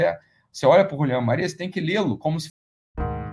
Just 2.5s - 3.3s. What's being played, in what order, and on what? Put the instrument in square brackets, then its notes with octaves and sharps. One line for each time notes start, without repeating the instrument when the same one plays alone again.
[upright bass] D2 B2 [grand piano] G#2 D#3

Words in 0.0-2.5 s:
é. Você olha para o Julião Marias, tem que lê-lo como se